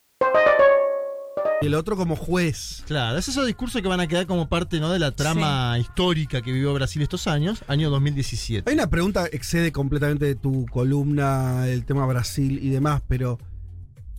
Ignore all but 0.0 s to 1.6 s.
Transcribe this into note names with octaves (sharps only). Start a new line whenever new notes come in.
C5
D#5
D5
C#5
D5
D#5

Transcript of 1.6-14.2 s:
Y el otro como juez. Claro, es esos discursos que van a quedar como parte ¿no? de la trama histórica que vivió Brasil estos años, año 2017. Hay una pregunta que excede completamente de tu columna, el tema Brasil y demás, pero